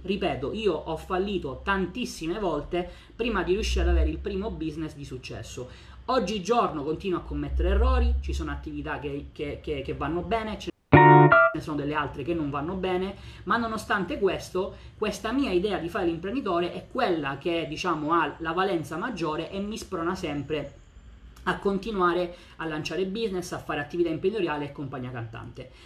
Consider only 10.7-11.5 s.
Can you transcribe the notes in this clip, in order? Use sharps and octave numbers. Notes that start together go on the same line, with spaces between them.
D3 F4 F#4 A#5
E5 D6 E6 F6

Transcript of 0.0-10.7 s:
Ripeto io ho fallito tantissime volte prima di riuscire ad avere il primo business di successo. Oggigiorno continuo a commettere errori, ci sono attività che, che, che, che, vanno bene, ce